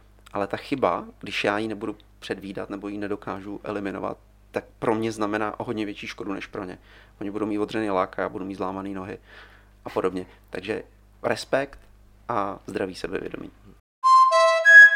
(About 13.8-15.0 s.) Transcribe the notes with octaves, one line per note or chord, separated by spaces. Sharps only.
C6
E5
G#6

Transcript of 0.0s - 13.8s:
Ale ta chyba, když já ji nebudu předvídat nebo ji nedokážu eliminovat, tak pro mě znamená o hodně větší škodu než pro ně. Oni budou mít odřený lák a já budu mít zlámaný nohy a podobně. Takže respekt a zdravý sebevědomí.